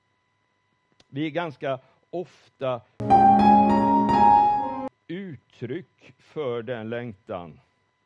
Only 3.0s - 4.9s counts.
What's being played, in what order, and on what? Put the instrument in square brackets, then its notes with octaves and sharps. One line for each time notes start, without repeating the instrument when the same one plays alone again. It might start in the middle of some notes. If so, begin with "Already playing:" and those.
Already playing: [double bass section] A#2 G#3 C#4
[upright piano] G5
G#5
A#5
A#5
G#5
[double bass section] C4